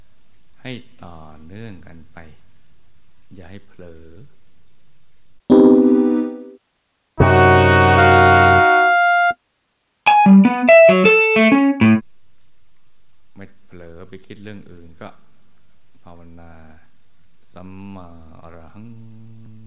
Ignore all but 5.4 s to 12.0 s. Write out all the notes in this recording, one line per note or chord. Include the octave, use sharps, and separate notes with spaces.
B3 C4 D#4 G4 B4
F#2 C3 D#4 F#4
F5
G#5
G3
B3
E5
F#3
A4
A3
C#4
A2